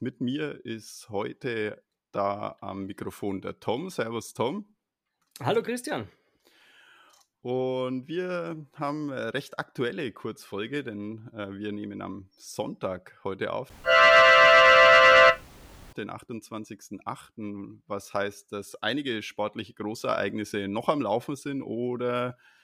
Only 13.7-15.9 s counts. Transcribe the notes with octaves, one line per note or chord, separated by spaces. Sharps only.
C5 D5 E5 F6 F#6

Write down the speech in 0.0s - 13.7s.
Mit mir ist heute da am Mikrofon der Tom. Servus, Tom. Hallo, Christian. Und wir haben eine recht aktuelle Kurzfolge, denn äh, wir nehmen am Sonntag heute auf,